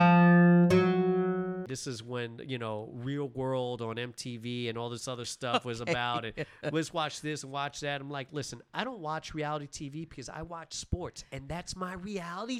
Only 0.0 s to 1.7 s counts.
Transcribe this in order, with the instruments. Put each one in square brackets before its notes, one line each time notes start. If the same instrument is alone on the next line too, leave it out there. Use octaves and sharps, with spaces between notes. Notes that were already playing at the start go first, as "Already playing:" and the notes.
Already playing: [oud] F3
F#3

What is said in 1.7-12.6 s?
this is when you know real world on mtv and all this other stuff was about. It let's watch this and watch that. I'm like listen i don't watch reality tv because i watch sports and that's my reality